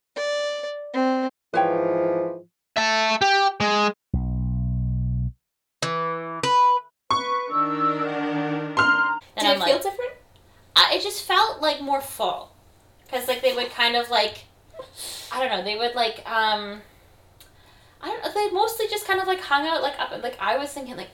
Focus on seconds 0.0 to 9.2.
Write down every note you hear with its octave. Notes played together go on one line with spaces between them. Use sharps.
D5
C4
G#2 E3 F3 B4 C#5 G5
E5 A5
G4
G#3
B1
E3
B4
B4 C#6
D#3 D4 A#4 E6
F#5
A#5 C6 F6